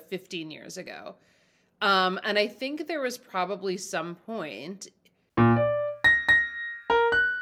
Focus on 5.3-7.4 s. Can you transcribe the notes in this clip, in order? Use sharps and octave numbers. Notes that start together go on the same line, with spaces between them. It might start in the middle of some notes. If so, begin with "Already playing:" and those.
A#2
D5
A#6
A#6
A#4
F#6